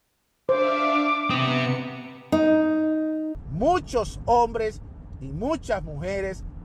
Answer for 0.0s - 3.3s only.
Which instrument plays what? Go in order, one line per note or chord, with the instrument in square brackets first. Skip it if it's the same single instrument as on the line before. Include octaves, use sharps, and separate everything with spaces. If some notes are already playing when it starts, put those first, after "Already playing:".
[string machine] D4 E5 F5 [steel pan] C5 [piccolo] D6
[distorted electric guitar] C3 C4 [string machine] B3 C#7 [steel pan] D#6
[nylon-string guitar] D#4